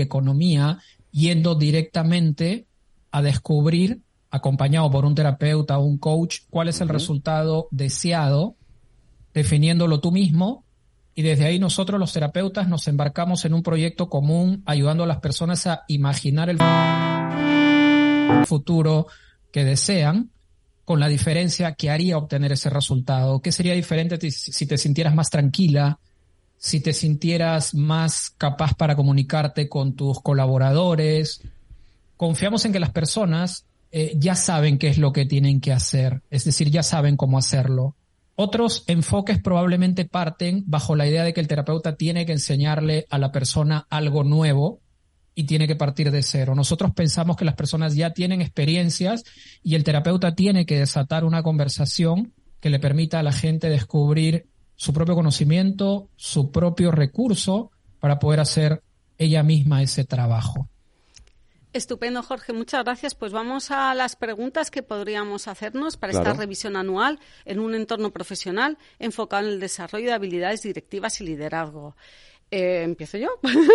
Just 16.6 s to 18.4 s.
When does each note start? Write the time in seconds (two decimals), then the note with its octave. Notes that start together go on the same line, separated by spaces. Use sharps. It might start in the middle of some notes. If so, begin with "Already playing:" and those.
Already playing: C3 E3 E4
17.35 D4
18.29 B2 D3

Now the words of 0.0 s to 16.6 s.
economía, yendo directamente a descubrir, acompañado por un terapeuta o un coach, cuál es el resultado deseado, definiéndolo tú mismo, y desde ahí nosotros los terapeutas nos embarcamos en un proyecto común, ayudando a las personas a imaginar el